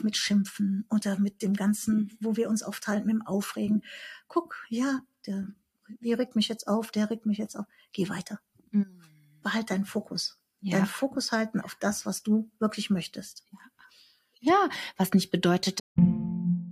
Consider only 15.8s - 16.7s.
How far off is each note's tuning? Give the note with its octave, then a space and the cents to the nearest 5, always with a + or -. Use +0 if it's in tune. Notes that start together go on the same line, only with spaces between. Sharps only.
F3 +0 A3 +0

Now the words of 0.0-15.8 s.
mit Schimpfen oder mit dem Ganzen, wo wir uns oft halten, mit dem Aufregen. Guck, ja, der, die regt mich jetzt auf, der regt mich jetzt auf. Geh weiter. Mhm. Behalt deinen Fokus. Ja. Deinen Fokus halten auf das, was du wirklich möchtest. Ja. Ja, was nicht bedeutet,